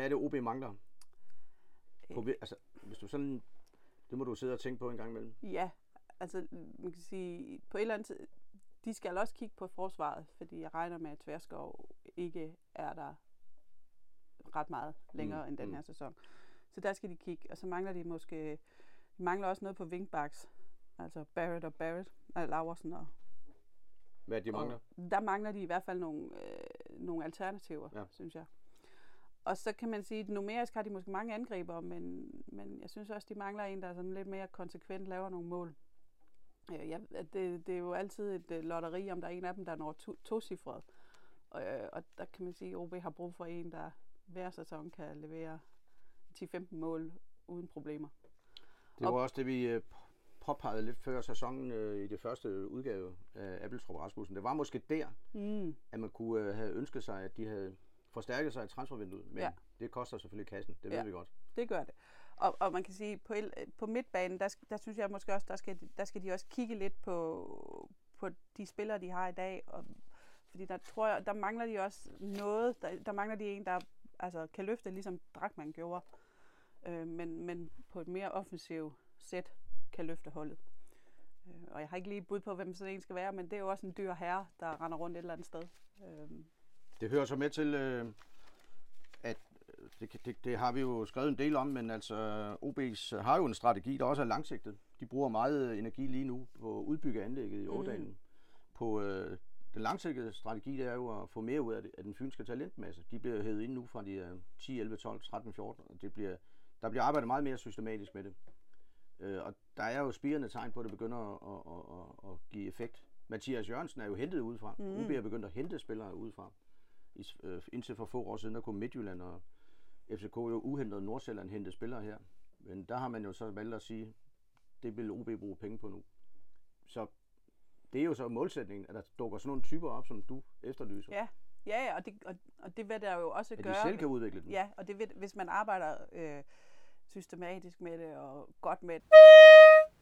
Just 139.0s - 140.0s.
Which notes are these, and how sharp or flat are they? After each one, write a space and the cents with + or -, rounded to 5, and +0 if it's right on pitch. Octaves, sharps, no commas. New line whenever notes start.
D#5 +10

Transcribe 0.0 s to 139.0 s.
er det, OB mangler? På, Øh. altså, hvis du sådan, det må du sidde og tænke på en gang imellem. Ja, altså man kan sige, på et eller andet tid, de skal også kigge på forsvaret, fordi jeg regner med, at Tverskov ikke er der ret meget længere Mm, mm, end den mm. her sæson. Så der skal de kigge, og så mangler de måske, de mangler også noget på wingbacks, altså Barrett og Barrett, og Laversen og, Hvad de mangler? og der mangler de i hvert fald nogle, øh, nogle alternativer, Ja. synes jeg. Og så kan man sige, at numerisk har de måske mange angriber, men, men jeg synes også, de mangler en, der sådan lidt mere konsekvent laver nogle mål. Øh, ja, det, det er jo altid et øh, lotteri, om der er en af dem, der når to, tocifret. Og, øh, og der kan man sige, at OB har brug for en, der hver sæson kan levere 10-15 mål uden problemer. Det var også det, vi øh, påpegede lidt før sæsonen øh, i det første udgave af Appeltrup Rasmussen. Det var måske der, Mm. at man kunne øh, have ønsket sig, at de havde forstærket sig i transfervinduet. Men ja. Det koster selvfølgelig kassen, det ved Ja. vi godt. Det gør det. Og, og man kan sige, på, el- på midtbanen, der, der synes jeg måske også, der skal, der skal de også kigge lidt på, på de spillere, de har i dag. Og, fordi der tror jeg, der mangler de også noget. Der, der mangler de en, der altså, kan løfte, ligesom Drakman gjorde. Øh, men, men på et mere offensivt sæt kan løfte holdet. Øh, og jeg har ikke lige bud på, hvem sådan en skal være, men det er jo også en dyr herre, der render rundt et eller andet sted. Øh, Det hører så med til, øh, at øh, det, det, det har vi jo skrevet en del om, men altså OB's har jo en strategi, der også er langsigtet. De bruger meget energi lige nu på at udbygge anlægget i Ådalen. Mm. På øh, den langsigtede strategi, det er jo at få mere ud af, det, af den fynske talentmasse. De bliver hævet ind nu fra de er 10, 11, 12, 13, 14, og det bliver, der bliver arbejdet meget mere systematisk med det. Øh, og der er jo spirende tegn på, at det begynder at, at, at, at give effekt. Mathias Jørgensen er jo hentet udefra. Mm. OB er begyndt at hente spillere udefra. I, øh, indtil for få år siden, der kunne Midtjylland og FCK jo uhentet Nordsjælland hente spillere her. Men der har man jo så valgt at sige, det vil OB bruge penge på nu. Så det er jo så målsætningen, at der dukker sådan nogle typer op, som du efterlyser. ja, ja, ja og, det, og, og det vil der jo også at gøre. de selv kan udvikle dem. Ja, og det vil, hvis man arbejder øh, systematisk med det og godt med